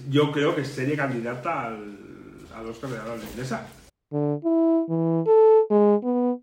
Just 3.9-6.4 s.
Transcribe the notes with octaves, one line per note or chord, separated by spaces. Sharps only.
D3
E4
E3
A4
G#3
B3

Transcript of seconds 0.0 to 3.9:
Yo creo que sería candidata al, al Oscar de la habla inglesa,